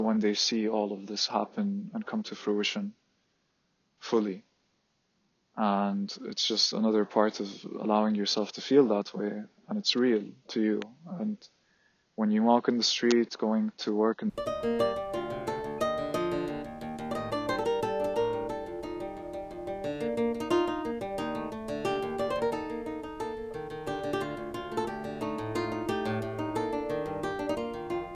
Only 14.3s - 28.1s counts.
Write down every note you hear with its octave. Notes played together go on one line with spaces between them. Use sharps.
D5
D2 D#5
A#3
G3 D5
G3
D2 F4
C3
D2 A4
D2
D#2 D#5
D3
F3 D#5
D3
D#2
D#2
D#2
D#2
D5
A2 D#5
D4 D5
G3 C5
A4
G3 A#4
G3 A4
D4 A4
A2 A#4
G3
G3 A4
F2
F2 D#4
G3
F2
G3
F2
G3
D3
A#3
A#3
A#3
D#4
D#4 F4
D#4
A#3
G3
D#2 D#4
A3
A3
D3
D#2 G4
D#2
D#2 D5
C5
D#2
A#4
D#4 A4
A#3
D#4
D#4
A#3 A4
A#3
D#3
D#3
D3 G4
D3
G4
D2 F4
D2
D2 F4
A3
A4
D2 G4
D3
A3 D#4
A2
D#4 F4
D#4
A3 G4
A2
A2
D#4
A#3 A4
D4
D#3
G2
G2 G4
D4
D#4
A#3 F4
D#3
F2 F4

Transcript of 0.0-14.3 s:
one day see all of this happen and come to fruition fully. And it's just another part of allowing yourself to feel that way. And it's real to you. And when you walk in the street, going to work in